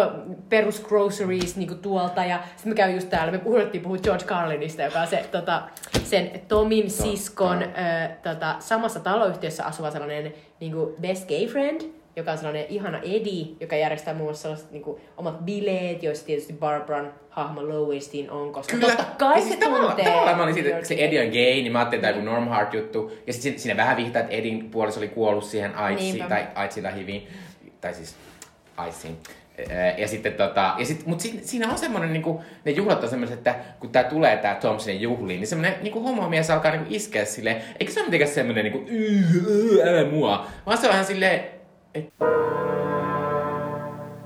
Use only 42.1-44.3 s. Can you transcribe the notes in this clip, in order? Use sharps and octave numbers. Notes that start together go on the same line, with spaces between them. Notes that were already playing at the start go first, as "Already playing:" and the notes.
F#2 A#2 D3 A#4 B4 D#5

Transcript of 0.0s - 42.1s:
perus groceries niinku tuolta. Ja sitten mä käyn just täällä, me puhuttiin puhua George Carlinista, joka on se tota, sen Tomin siskon ö, tota, samassa taloyhtiössä asuva sellainen niinku best gay friend, joka on sellainen ihana Eddie, joka järjestää muun muassa sellaiset niin kuin, omat bileet, joissa tietysti Barbaran hahmo Lowenstein on, koska Kyllä. totta kai siis se tavallaan, tuntee. Tavallaan mä olin siitä, että se Eddie on gay, niin mä ajattelin, että tämä Norm Hart juttu. Ja sitten siinä vähän vihtaa, että Edin puoliso oli kuollut siihen AIDSiin, tai AIDSiin tai HIViin, tai siis AIDSiin. Ja sitten tota, ja sit, mut si, siinä on semmoinen, niinku, ne juhlat on semmoiset, että kun tää tulee tää Thompsonin juhliin, niin semmoinen niinku homomies alkaa niinku iskeä silleen, eikä se ole mitenkään semmoinen niinku, älä mua, vaan se on ihan silleen,